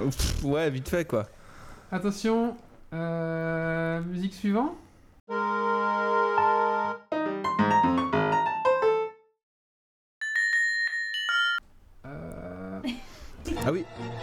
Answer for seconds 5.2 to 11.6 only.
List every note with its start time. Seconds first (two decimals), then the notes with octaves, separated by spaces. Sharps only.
5.30 G#3 A#4
6.38 A5
7.12 D#4
7.26 G3
7.44 C6
7.59 G#2
7.71 A#5
7.83 F2
7.98 C#6
8.13 G#1
8.32 A#5
8.46 A5
8.65 C5
8.82 A4
10.21 A6
10.36 A#6
10.53 A#6
10.87 A#6
11.14 F#7
11.29 F6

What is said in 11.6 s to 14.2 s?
Euh, Ah oui.